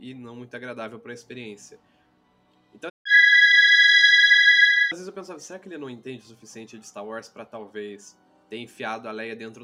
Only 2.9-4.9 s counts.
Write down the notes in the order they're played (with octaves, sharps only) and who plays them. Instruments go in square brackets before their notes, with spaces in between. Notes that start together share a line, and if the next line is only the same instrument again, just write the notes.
[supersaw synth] G#6 B6